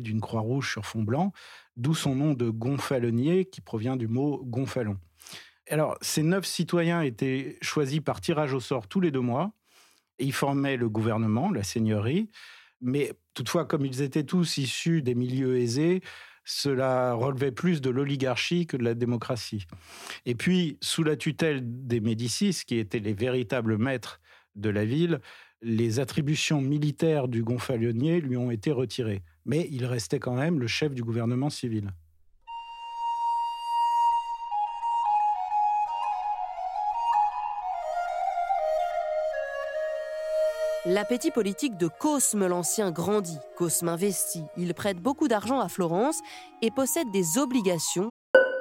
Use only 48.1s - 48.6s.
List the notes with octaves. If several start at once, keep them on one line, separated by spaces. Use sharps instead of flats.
C5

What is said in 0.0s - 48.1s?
d'une croix rouge sur fond blanc, d'où son nom de gonfalonier qui provient du mot gonfalon. Alors, ces neuf citoyens étaient choisis par tirage au sort tous les deux mois. ils formaient le gouvernement, la seigneurie. Mais toutefois, comme ils étaient tous issus des milieux aisés, cela relevait plus de l'oligarchie que de la démocratie. Et puis, sous la tutelle des Médicis, qui étaient les véritables maîtres de la ville, les attributions militaires du gonfalonier lui ont été retirées. Mais il restait quand même le chef du gouvernement civil. L'appétit politique de Cosme l'Ancien grandit. Cosme investit, il prête beaucoup d'argent à Florence et possède des obligations